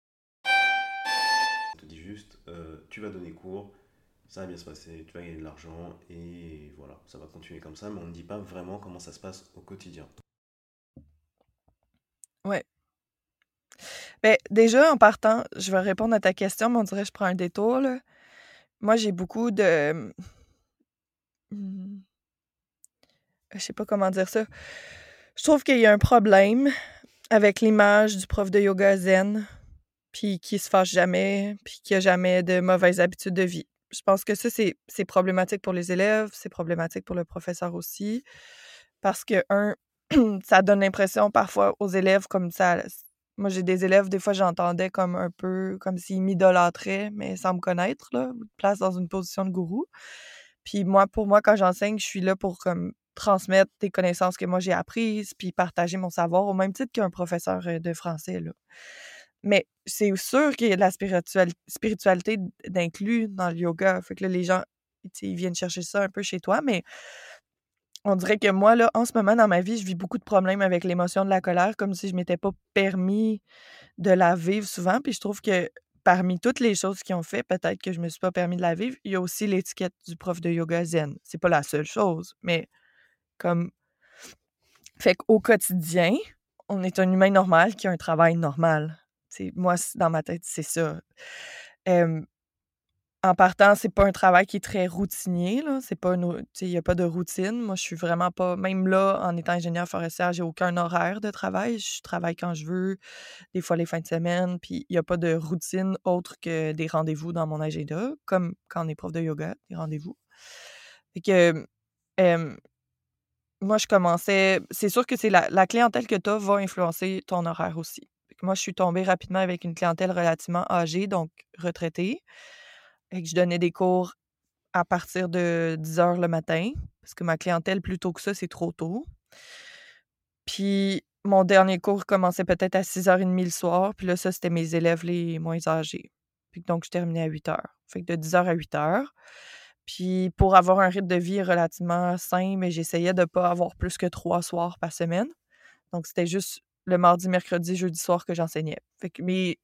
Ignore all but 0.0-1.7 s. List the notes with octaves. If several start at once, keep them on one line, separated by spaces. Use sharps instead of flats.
G5
A5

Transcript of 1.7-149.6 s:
te dit juste, euh, tu vas donner cours, ça va bien se passer, tu vas gagner de l'argent et voilà, ça va continuer comme ça, mais on ne dit pas vraiment comment ça se passe au quotidien. Ouais. Ben, déjà, en partant, je vais répondre à ta question, mais on dirait que je prends un détour. Là. Moi, j'ai beaucoup de Mmh. Je sais pas comment dire ça. Je trouve qu'il y a un problème avec l'image du prof de yoga zen, puis qui se fâche jamais, puis qui a jamais de mauvaises habitudes de vie. Je pense que ça, c'est problématique pour les élèves, c'est problématique pour le professeur aussi, parce que, un, ça donne l'impression parfois aux élèves comme ça. Moi, j'ai des élèves, des fois, j'entendais comme un peu comme s'ils m'idolâtraient, mais sans me connaître, là, place dans une position de gourou. Puis moi, pour moi, quand j'enseigne, je suis là pour comme transmettre des connaissances que moi j'ai apprises, puis partager mon savoir au même titre qu'un professeur de français. Là. Mais c'est sûr qu'il y a de la spiritualité d'inclus dans le yoga. Fait que les gens, ils viennent chercher ça un peu chez toi, mais on dirait que moi, là, en ce moment dans ma vie, je vis beaucoup de problèmes avec l'émotion de la colère, comme si je m'étais pas permis de la vivre souvent. Puis je trouve que parmi toutes les choses qu'ils ont fait, peut-être que je me suis pas permis de la vivre, il y a aussi l'étiquette du prof de yoga zen. C'est pas la seule chose, mais comme. Fait qu'au quotidien, on est un humain normal qui a un travail normal. moi, dans ma tête, c'est ça en partant, c'est pas un travail qui est très routinier. C'est pas il n'y a pas de routine. Moi, je suis vraiment pas. Même là, en étant ingénieur forestier, j'ai aucun horaire de travail. Je travaille quand je veux, des fois les fins de semaine. Puis il n'y a pas de routine autre que des rendez-vous dans mon agenda, comme quand on est prof de yoga, des rendez-vous. Fait que moi, je commençais. C'est sûr que c'est la, la clientèle que tu as va influencer ton horaire aussi. moi, je suis tombée rapidement avec une clientèle relativement âgée, donc retraitée. Et que je donnais des cours à partir de 10 heures le matin, parce que ma clientèle, plus tôt que ça, c'est trop tôt. Puis mon dernier cours commençait peut-être à 6h30 le soir, puis là, ça, c'était mes élèves les moins âgés. donc, je terminais à 8 heures. Fait que de 10 heures à 8 heures. Puis pour avoir un rythme de vie relativement sain, j'essayais de ne pas avoir plus que trois soirs par semaine. Donc, c'était juste le mardi, mercredi, jeudi soir que j'enseignais. Fait que mes,